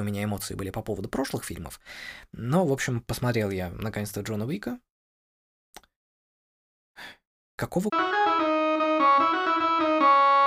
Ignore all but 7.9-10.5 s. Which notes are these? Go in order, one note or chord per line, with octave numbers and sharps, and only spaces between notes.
E4
F#4
G#4
E4
D#4
D#4
C#4
E4
F#4
E4
E4
D#4
C#4